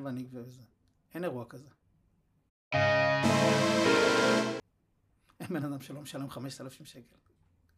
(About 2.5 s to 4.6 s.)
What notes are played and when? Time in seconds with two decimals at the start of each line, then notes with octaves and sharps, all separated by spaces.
2.74 G#2 C#3 D#5 F5
3.23 G#2 G3 A3 A#3 E4 C5 D#5
3.85 B2 G3 C#4 G#4 A#4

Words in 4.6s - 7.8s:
אין בן אדם שלא משלם 5,000 שקל.